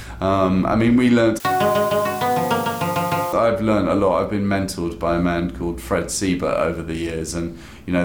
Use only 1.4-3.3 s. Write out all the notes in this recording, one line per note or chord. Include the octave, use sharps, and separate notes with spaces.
F#4
G#3
G#3
G#3
F#4
B3
F3
A#3
A#3
F3
F3
F3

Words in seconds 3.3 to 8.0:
I've learned a lot. I've been mentored by a man called Fred Seibert over the years, and you know